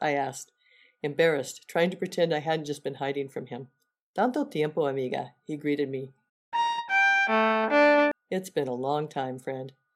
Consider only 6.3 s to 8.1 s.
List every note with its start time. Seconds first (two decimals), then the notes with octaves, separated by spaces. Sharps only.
6.54 A#5
6.90 G5
7.29 A3
7.71 D4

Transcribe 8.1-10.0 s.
It's been a long time, friend.